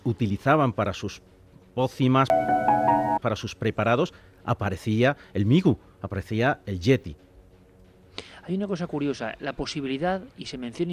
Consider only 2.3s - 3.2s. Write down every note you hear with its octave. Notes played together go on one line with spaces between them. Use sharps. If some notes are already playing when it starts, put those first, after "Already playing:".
Already playing: E5 F#5
F#5
G#5
A#5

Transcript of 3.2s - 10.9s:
para sus preparados, aparecía el migu, aparecía el yeti. Hay una cosa curiosa, la posibilidad, y se menciona